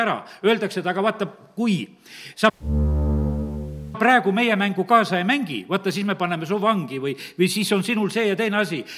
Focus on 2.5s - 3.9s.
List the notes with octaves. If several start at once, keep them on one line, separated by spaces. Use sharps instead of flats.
D2